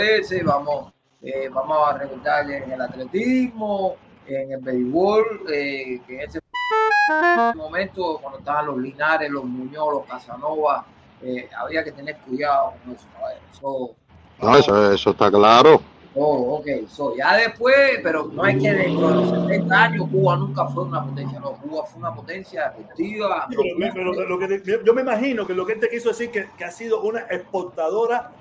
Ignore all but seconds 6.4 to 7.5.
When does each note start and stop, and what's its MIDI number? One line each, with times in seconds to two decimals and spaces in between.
6.54 6.70 83
6.71 6.88 69
6.90 7.08 80
7.09 7.20 63
7.21 7.35 65
7.36 7.50 58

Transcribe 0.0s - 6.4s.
ese, vamos, eh, vamos a recordar en el atletismo, en el béisbol, eh, que en ese